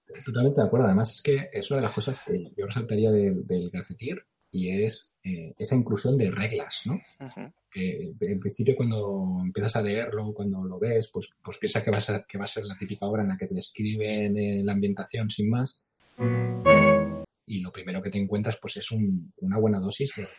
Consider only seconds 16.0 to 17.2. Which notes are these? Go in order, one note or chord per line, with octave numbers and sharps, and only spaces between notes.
A#2 F#3 B3
E2 D#3 G#3 C#5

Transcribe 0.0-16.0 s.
Totalmente de acuerdo. Además, es que es una de las cosas que yo resaltaría del, del y es eh, esa inclusión de reglas, ¿no? que en principio cuando empiezas a leerlo, cuando lo ves, pues, pues piensas que va, a ser, que va a ser la típica obra en la que te describen eh, la ambientación sin más